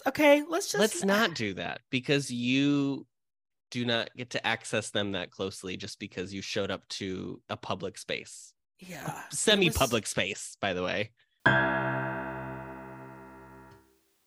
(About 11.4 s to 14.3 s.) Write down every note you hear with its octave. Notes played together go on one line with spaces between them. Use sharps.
C2 G6 G#6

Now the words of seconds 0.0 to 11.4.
Okay, let's just Let's not do that because you do not get to access them that closely just because you showed up to a public space. Yeah, Semi-public was- space, by the way.